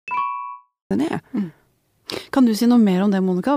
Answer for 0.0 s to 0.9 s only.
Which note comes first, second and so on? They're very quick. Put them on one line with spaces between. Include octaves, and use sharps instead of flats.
E7 B5 D7 C#6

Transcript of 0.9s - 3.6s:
den er. Mm. Kan du si noe mer om det, Monica?